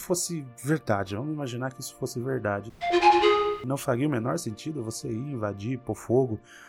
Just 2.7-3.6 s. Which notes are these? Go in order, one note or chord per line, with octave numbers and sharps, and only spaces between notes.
F5
F4
G#5
F4
G#4